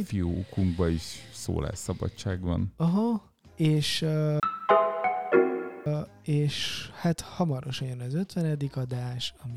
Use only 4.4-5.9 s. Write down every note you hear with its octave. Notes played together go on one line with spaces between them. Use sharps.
E6
G#4 B4 E5 G#5 C6
F#5
C4 E4 F#4 A#4 D5